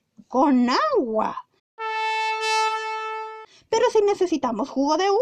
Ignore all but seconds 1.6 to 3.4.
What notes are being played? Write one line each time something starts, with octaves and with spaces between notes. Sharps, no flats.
A4
A4
A4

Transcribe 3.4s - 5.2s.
Pero si necesitamos jugo de